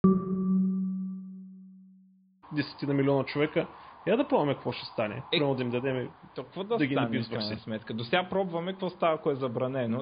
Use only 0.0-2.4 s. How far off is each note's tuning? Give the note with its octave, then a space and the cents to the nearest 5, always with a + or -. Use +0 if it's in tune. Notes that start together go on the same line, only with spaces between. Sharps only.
F#3 +35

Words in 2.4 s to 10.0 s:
десетина милиона човека, я да пробваме какво ще стане. Е, Прямо да им дадем какво да, да ги набием в сметка. До сега пробваме какво става, ако е забранено.